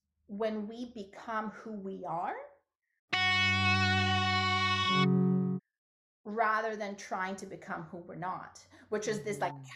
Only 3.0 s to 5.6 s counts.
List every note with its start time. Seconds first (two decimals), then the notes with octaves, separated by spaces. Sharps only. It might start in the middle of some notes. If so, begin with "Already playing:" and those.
3.14 G2 F#4
4.86 C#3 F#3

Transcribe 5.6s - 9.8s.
rather than trying to become who we're not, which is this like Mhm.